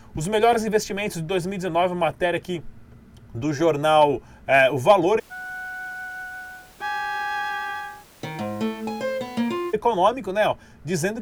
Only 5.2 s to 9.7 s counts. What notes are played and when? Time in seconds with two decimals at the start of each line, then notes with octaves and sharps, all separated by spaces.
5.31 F#5
6.81 G4 G#5
8.23 D#3
8.39 G#2
8.61 A3
8.87 G#5
9.01 C5
9.21 B3
9.37 A#3
9.50 F4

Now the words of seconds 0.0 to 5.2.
os melhores investimentos de 2019, matéria aqui do jornal é, O Valor